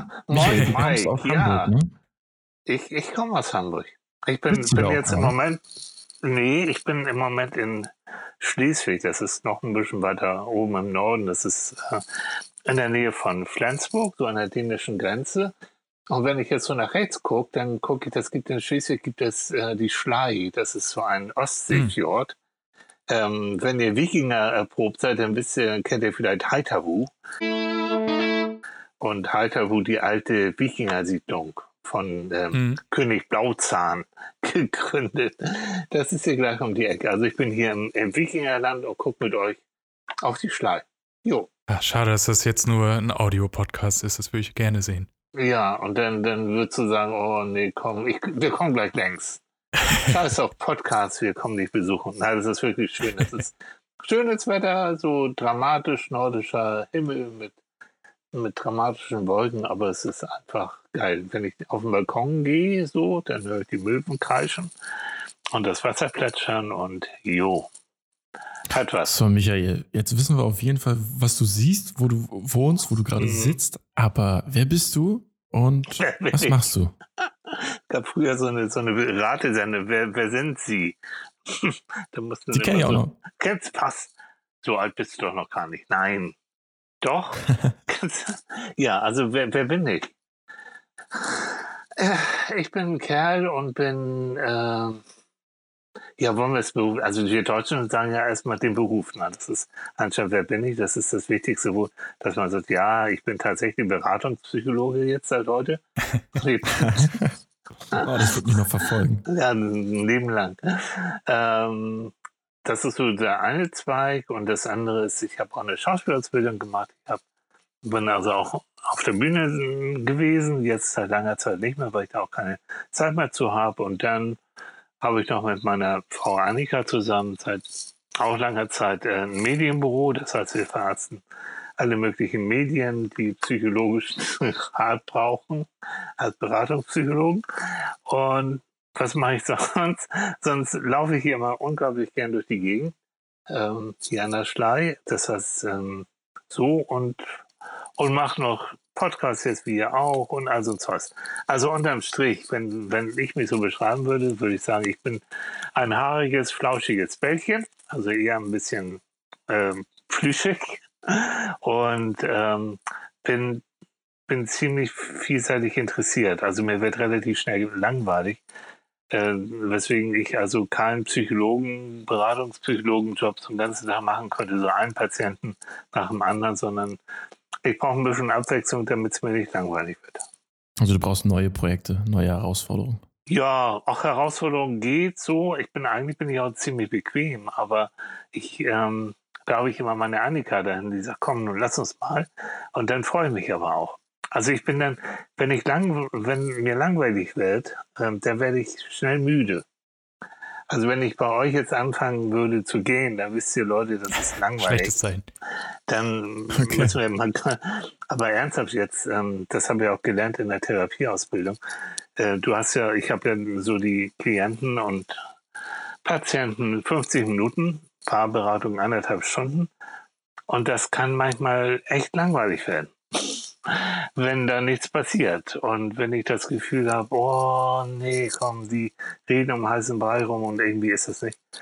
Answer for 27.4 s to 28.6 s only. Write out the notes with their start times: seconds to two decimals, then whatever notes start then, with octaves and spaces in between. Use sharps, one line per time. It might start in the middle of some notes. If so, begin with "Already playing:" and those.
Already playing: A3 E4
27.89 A3
28.08 D#4
28.19 E4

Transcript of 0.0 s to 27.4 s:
moin, Mike. Ja. Hamburg, ne? Ich, ich komme aus Hamburg. Ich bin, bin jetzt im Moment, nee, ich bin im Moment in Schleswig. Das ist noch ein bisschen weiter oben im Norden. Das ist äh, in der Nähe von Flensburg, so an der dänischen Grenze. Und wenn ich jetzt so nach rechts gucke, dann gucke ich, das gibt in Schleswig gibt es äh, die Schlei. Das ist so ein Ostseefjord. Hm. Ähm, wenn ihr Wikinger erprobt seid, dann wisst ihr, kennt ihr vielleicht Heiterwu.